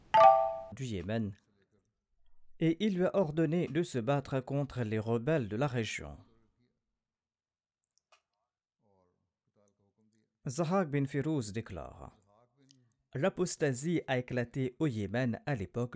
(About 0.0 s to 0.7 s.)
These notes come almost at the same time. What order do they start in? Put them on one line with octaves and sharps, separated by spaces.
A5 E5 D6 G5